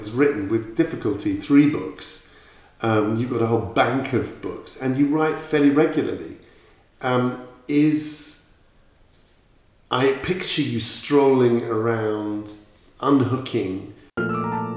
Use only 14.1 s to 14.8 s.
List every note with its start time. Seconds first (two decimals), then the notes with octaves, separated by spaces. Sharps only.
14.17 A#2 F3 A3 F6
14.29 E6
14.34 D6
14.44 A#5
14.52 A5